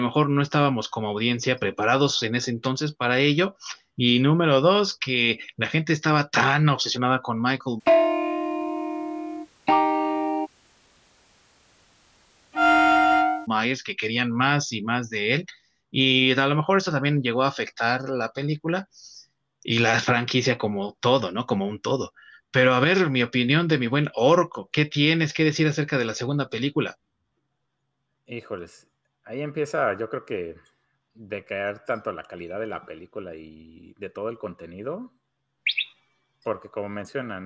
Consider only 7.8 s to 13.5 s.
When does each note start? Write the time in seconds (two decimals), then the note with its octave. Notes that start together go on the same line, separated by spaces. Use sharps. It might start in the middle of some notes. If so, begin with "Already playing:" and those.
7.87 D#4 F4 E5
9.68 D#4 G4 G5 A#5 D6
12.57 D#4 F5 F#5